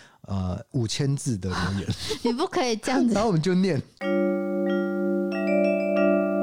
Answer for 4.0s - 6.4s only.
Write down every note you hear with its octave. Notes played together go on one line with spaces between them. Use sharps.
G3 D4 F4 C#5
G3 D4 F4
G3 D4 F4 E5
D5
E5
D5
G3 D4 F4 E5